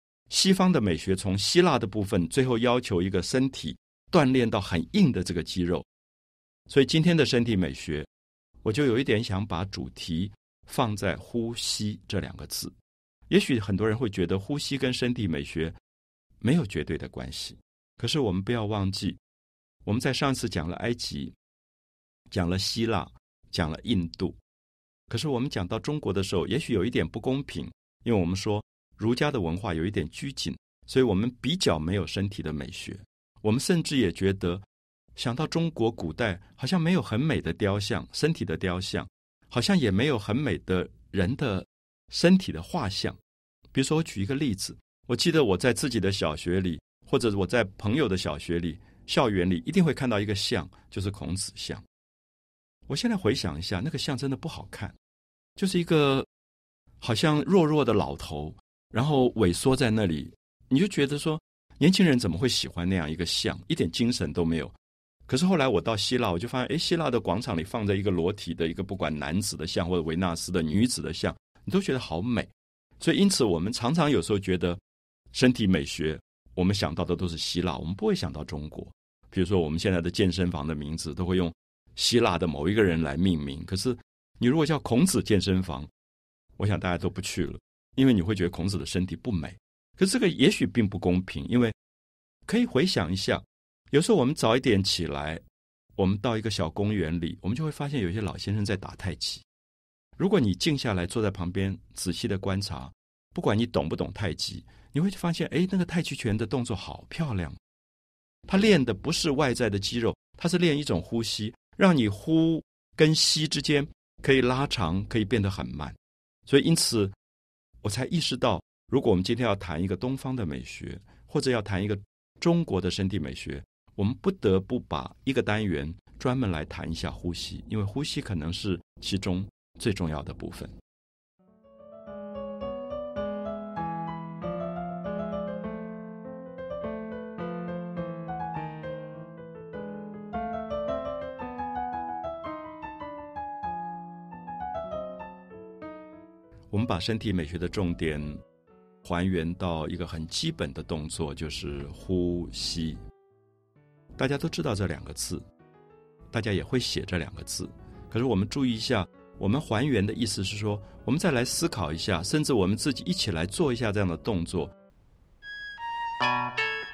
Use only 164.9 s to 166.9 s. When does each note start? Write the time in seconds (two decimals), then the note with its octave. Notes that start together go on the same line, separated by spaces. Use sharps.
165.44 G#6
165.79 A#5
166.21 B2 D5 G#5
166.58 A4 A#5 G#6